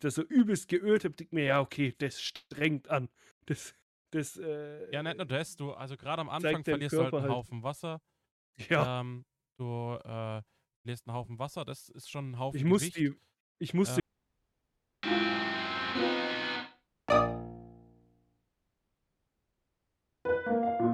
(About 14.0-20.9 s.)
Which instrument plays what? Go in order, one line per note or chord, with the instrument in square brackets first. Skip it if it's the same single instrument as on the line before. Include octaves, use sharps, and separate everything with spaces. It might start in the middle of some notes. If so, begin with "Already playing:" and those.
[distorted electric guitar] F#2 C4 [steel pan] G#3 E4 F4
[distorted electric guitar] B3 D#4 [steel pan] C4 F4 B4
[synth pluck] A#1 D5 D#6
[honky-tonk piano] B4
A#3
F5
A#2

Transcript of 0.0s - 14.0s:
das so übelst geölt habe, denke mir, ja, okay, das strengt an. Das, das, äh, Ja, nicht nur das, du, also gerade am Anfang verlierst du halt einen halt. Haufen Wasser. Ja. Ähm, du äh, verlierst einen Haufen Wasser, das ist schon ein Haufen ich muss die, Ich musste